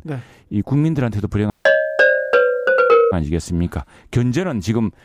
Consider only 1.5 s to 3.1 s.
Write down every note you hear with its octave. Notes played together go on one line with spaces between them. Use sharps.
C#5 D#5
C5 D5
B4 C#5
C5
B4
A#4